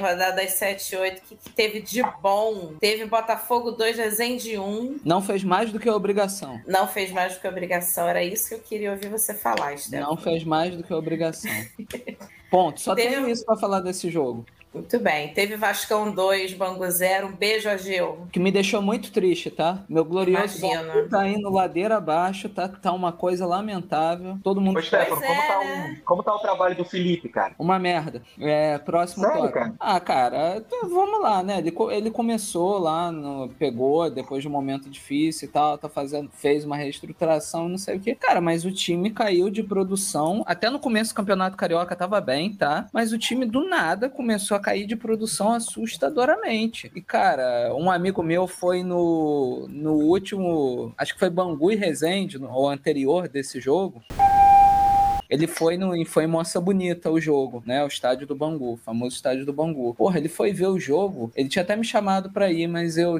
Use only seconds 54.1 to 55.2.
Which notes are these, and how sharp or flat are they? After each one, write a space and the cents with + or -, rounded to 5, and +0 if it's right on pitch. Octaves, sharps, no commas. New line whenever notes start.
G5 +25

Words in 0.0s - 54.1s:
aí rodadas 7 e 8. O que, que teve de bom? Teve Botafogo 2, Resende 1. Não fez mais do que a obrigação. Não fez mais do que obrigação. Era isso que eu queria ouvir você falar, Stefano. Não fez mais do que a obrigação. Ponto. Só Teve- tem isso pra falar desse jogo. Muito bem. Teve Vascão 2, Bangu 0. Um beijo, Agil. Que me deixou muito triste, tá? Meu glorioso Imagino. Bangu tá indo ladeira abaixo, tá, tá uma coisa lamentável. Todo mundo Ô, Stefano, Pois como, é, tá né? o, como tá o trabalho do Felipe, cara? Uma merda. É, próximo Sério, tópico. cara? Ah, cara, então vamos lá, né? Ele, ele começou lá, no- pegou depois de um momento difícil e tal, tá fazendo, fez uma reestruturação, não sei o que. Cara, mas o time caiu de produção. Até no começo do Campeonato Carioca tava bem, tá? Mas o time do nada começou a cair de produção assustadoramente. E, cara, um amigo meu foi no, no último, acho que foi Bangu e Resende, no, o anterior desse jogo.